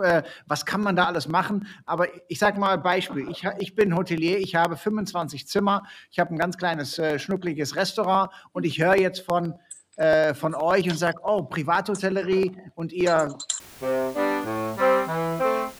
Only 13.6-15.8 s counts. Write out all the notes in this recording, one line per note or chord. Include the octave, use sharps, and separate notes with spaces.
C3
G3 B3 D4
A2
G3 C4
E3
A3 C4